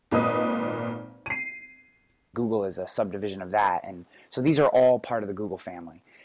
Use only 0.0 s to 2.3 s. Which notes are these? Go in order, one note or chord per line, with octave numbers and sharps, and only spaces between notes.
G#1 A#2 B4 D#5 D#6
C7 D#7